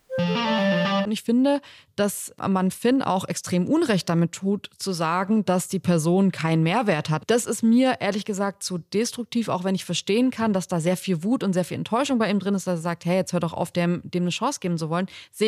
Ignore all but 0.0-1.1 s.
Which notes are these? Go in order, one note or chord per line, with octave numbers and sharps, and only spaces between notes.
C5
F3
A4
A#3
A3 D5
G3
F3
G3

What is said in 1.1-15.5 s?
und ich finde, dass man Finn auch extrem Unrecht damit tut, zu sagen, dass die Person keinen Mehrwert hat. Das ist mir ehrlich gesagt zu destruktiv, auch wenn ich verstehen kann, dass da sehr viel Wut und sehr viel Enttäuschung bei ihm drin ist, dass er sagt, hey, jetzt hör doch auf, dem, dem eine Chance geben zu wollen. Sehe